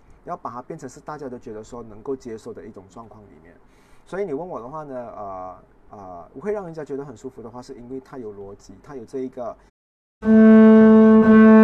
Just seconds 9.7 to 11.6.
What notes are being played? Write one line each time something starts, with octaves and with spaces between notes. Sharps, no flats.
A3
A3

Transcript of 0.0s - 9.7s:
要把它变成是大家都觉得说能够接受的一种状况里面。所以你问我的话呢，呃呃，会让人家觉得很舒服的话，是因为他有逻辑，他有这一个